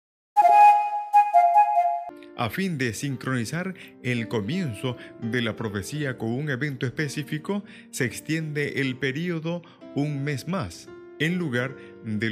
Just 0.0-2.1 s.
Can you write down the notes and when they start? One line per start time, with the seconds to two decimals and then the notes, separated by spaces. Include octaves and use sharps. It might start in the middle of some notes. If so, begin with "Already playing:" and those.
0.37 G#5
0.43 F5
0.50 G#5
1.14 G#5
1.34 F5
1.55 G#5
1.75 F5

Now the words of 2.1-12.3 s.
A fin de sincronizar el comienzo de la profecía con un evento específico, se extiende el período un mes más. En lugar de